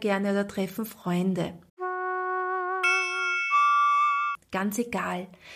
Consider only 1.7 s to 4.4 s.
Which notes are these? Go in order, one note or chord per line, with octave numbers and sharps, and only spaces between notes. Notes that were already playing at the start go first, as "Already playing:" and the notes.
F#4
F6 C#7 E7
D6